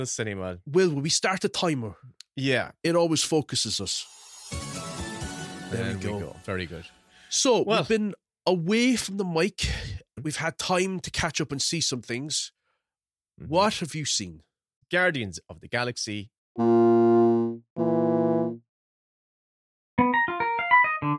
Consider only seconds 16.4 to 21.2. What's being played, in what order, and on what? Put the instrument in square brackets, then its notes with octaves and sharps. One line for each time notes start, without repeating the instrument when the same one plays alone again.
[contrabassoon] A#2 [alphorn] F4
[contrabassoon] A#2 [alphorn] E3
[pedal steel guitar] B3
A#5
F4
A#4
F5
B5
D#5
D3